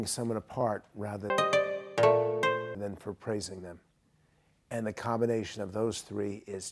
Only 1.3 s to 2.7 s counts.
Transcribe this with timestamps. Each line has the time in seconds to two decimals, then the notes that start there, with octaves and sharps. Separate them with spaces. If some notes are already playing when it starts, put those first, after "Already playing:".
Already playing: G3 C5
1.38 D#5
1.53 D5
1.98 A#2
2.03 A3
2.43 C5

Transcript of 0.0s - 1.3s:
someone apart rather